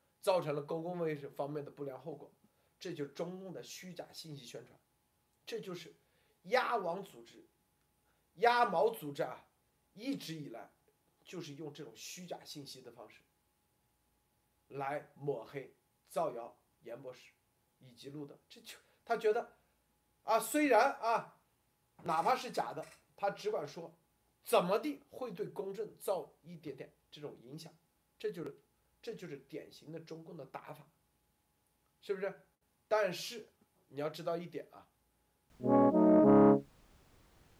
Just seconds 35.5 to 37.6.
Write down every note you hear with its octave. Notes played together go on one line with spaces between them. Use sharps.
B2 G#3 C#4
F#3 A3 D#4
C#3 G#3 D#4